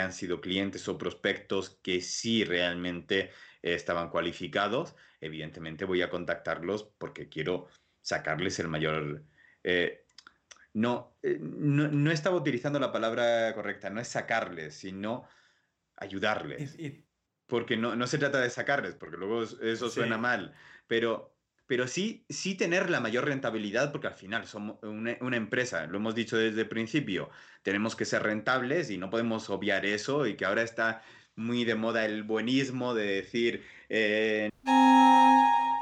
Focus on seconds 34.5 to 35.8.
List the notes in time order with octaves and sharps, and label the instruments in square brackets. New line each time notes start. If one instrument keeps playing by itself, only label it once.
[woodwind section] C4 [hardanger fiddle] G#5 A#5